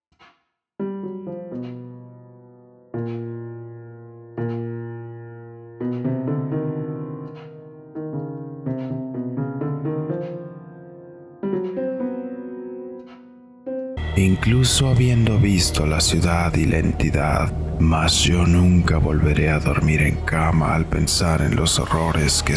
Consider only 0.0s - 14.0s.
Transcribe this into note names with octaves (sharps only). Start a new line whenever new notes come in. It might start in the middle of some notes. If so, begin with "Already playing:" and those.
G3
F#3
F3
B2
A#2
A#2
B2
C3
D3
D#3
D#3
C#3
C3
C3
B2
C#3
D3
D#3
F3
G3
F#3
C4
B3
C4